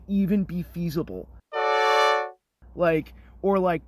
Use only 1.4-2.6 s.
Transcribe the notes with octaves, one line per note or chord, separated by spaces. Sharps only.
F#4 A4 C#5 D5